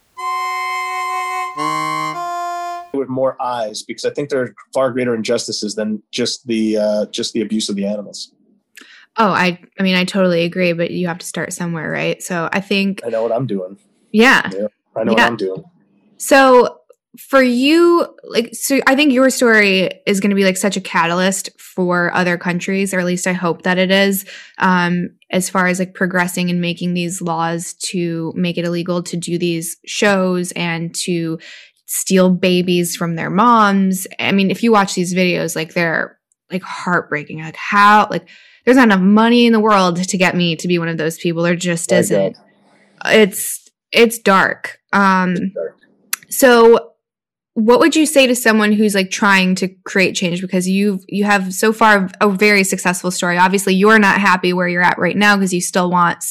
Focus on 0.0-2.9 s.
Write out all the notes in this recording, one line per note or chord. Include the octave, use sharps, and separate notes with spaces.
F#4 C6
D#3 C6 C#6
F4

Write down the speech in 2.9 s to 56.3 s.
were more eyes because I think there are far greater injustices than just the uh, just the abuse of the animals. Oh, I I mean I totally agree, but you have to start somewhere, right? So I think I know what I'm doing. Yeah. yeah I know yeah. what I'm doing. So for you, like, so I think your story is going to be like such a catalyst for other countries, or at least I hope that it is, um, as far as like progressing and making these laws to make it illegal to do these shows and to steal babies from their moms. I mean, if you watch these videos, like, they're like heartbreaking. Like, how, like, there's not enough money in the world to get me to be one of those people. There just isn't. It's, it's dark. Um, it's dark. so what would you say to someone who's like trying to create change because you you have so far a very successful story obviously you're not happy where you're at right now because you still want